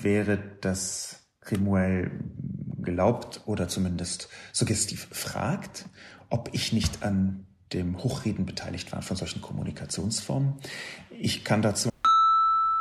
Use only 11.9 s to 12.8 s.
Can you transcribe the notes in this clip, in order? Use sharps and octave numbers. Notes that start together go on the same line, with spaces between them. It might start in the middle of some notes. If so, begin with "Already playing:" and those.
E6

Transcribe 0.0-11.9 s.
wäre, dass Cremuel glaubt oder zumindest suggestiv fragt, ob ich nicht an dem Hochreden beteiligt war von solchen Kommunikationsformen. Ich kann dazu